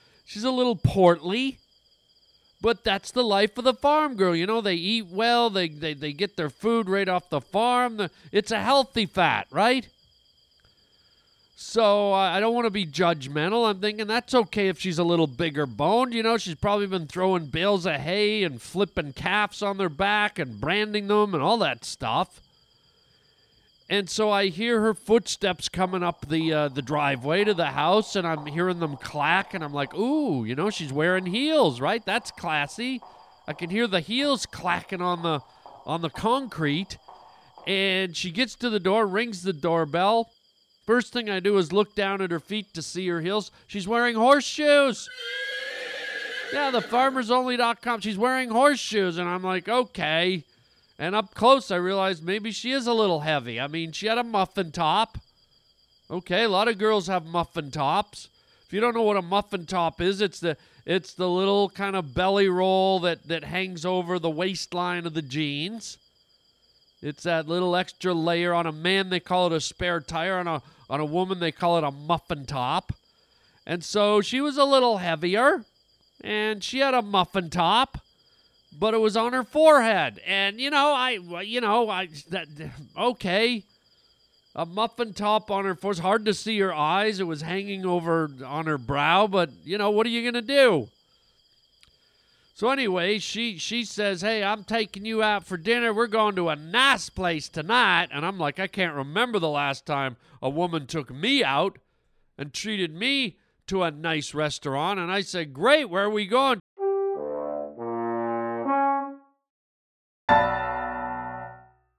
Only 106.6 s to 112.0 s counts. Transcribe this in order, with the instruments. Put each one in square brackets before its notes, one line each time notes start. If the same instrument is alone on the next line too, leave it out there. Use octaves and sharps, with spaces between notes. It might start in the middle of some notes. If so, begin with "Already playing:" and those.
[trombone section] G4
D2
A#2
C#4
[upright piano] B1 D5 F5 A5 B5 A6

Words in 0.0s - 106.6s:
she's a little portly. But that's the life of the farm girl. You know, they eat well, they, they, they get their food right off the farm. It's a healthy fat, right? So uh, I don't want to be judgmental. I'm thinking that's okay if she's a little bigger boned. You know, she's probably been throwing bales of hay and flipping calves on their back and branding them and all that stuff. And so I hear her footsteps coming up the uh, the driveway to the house, and I'm hearing them clack, and I'm like, "Ooh, you know, she's wearing heels, right? That's classy." I can hear the heels clacking on the on the concrete, and she gets to the door, rings the doorbell. First thing I do is look down at her feet to see her heels. She's wearing horseshoes. Yeah, the farmersonly.com. She's wearing horseshoes, and I'm like, okay. And up close, I realized maybe she is a little heavy. I mean, she had a muffin top. Okay, a lot of girls have muffin tops. If you don't know what a muffin top is, it's the it's the little kind of belly roll that that hangs over the waistline of the jeans. It's that little extra layer on a man they call it a spare tire on a on a woman they call it a muffin top. And so she was a little heavier and she had a muffin top but it was on her forehead. And you know, I you know, I that okay. A muffin top on her forehead. Hard to see her eyes. It was hanging over on her brow, but you know, what are you gonna do? So anyway, she she says, "Hey, I'm taking you out for dinner. We're going to a nice place tonight." And I'm like, I can't remember the last time a woman took me out and treated me to a nice restaurant. And I said, "Great, where are we going?"